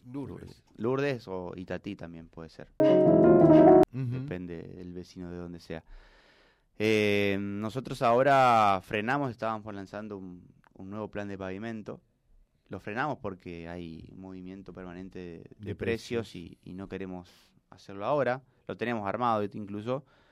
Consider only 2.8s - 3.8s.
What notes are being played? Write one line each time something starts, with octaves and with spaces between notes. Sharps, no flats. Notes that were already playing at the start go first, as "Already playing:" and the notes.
Already playing: C#3 D#4
F#3
E1 E4
D#2 F4
D#3 E4
D#4
F#3 E4
F#4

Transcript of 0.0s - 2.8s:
Lourdes, Lourdes. o Itatí también puede ser.